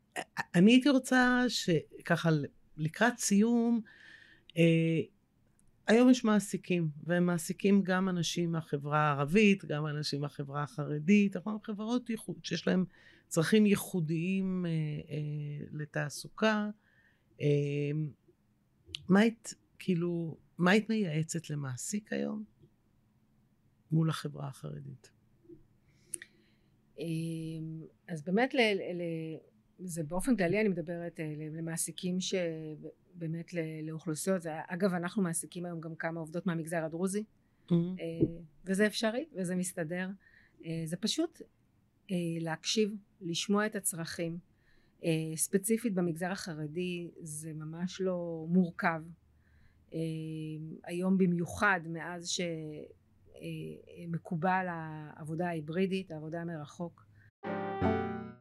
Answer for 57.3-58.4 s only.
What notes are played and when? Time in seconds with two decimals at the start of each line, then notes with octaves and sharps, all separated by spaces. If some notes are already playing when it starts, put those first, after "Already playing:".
57.44 G#2 F3 D4 G4
57.81 F#2 B2 A3 F#5